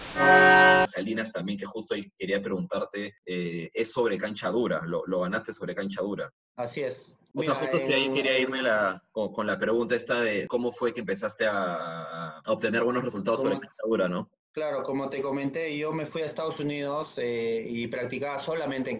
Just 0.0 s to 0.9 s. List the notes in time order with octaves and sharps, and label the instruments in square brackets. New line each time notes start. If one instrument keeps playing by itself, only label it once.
[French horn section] C#3 F#3 [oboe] D#4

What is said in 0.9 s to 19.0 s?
Salinas también, que justo ahí quería preguntarte, eh, es sobre cancha dura, lo, lo, ganaste sobre cancha dura. Así es. O sea, justo si ahí quería irme la, con, la pregunta esta de cómo fue que empezaste a, a obtener buenos resultados sobre cancha dura, ¿no? Claro, como te comenté, yo me fui a Estados Unidos eh, y practicaba solamente en